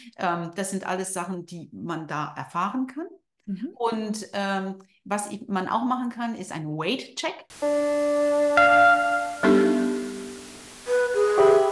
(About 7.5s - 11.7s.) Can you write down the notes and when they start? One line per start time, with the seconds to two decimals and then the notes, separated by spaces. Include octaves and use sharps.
7.62 D4
8.57 F5
9.43 G3 B3 D4 D#4 G4 A4
10.87 B4
11.14 G#4
11.38 G4 E5 B5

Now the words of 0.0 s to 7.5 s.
Ähm, das sind alles Sachen, die man da erfahren kann. Mhm. Und ähm, was man auch machen kann, ist ein Weight-Check.